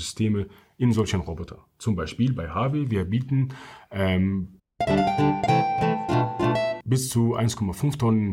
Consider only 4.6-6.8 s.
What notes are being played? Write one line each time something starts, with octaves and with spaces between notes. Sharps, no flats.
F5
D2 D3 G3 D4 E5
F5
G5
D2 D3 G3 D4
F5
C3 E3 A3 G5
C3 E3 A3
B2 A3 D4 F4
B2 A3 D4 F4
E5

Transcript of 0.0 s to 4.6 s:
Systemen in solchen Roboter. Zum Beispiel bei Harvey, wir bieten ähm,